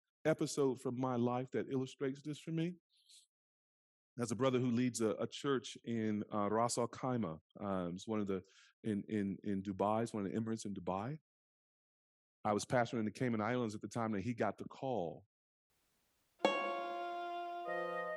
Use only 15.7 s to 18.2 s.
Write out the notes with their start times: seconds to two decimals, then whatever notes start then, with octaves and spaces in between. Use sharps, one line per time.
16.45 F4 C#5
17.65 F3 B4 D#5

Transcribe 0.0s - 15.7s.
episode from my life that illustrates this for me as a brother who leads a, a church in uh, Ras Al Khaimah. Um, it's one of the in in in Dubai. It's one of the Emirates in Dubai. I was pastoring in the Cayman Islands at the time that he got the call.